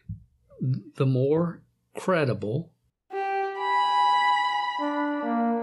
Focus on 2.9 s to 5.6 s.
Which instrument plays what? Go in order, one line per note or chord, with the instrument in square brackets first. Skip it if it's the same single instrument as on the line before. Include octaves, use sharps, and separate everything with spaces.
[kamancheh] G4
[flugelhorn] G#5 [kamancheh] B5
[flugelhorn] D4
A#3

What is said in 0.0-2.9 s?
The more credible